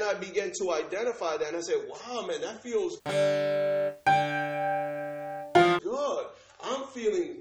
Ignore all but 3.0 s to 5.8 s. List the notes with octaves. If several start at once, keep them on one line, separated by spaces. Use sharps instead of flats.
D3 G3
D3 G5
E3 F3 F4